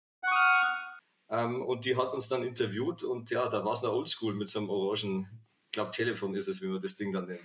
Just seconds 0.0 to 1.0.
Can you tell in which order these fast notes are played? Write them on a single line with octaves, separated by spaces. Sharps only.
F#5 C#6 D#6 F6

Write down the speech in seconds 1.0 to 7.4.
Ähm, und die hat uns dann interviewt und ja, da war es noch oldschool mit so einem orangen, ich glaube Telefon ist es, wie man das Ding dann nennt.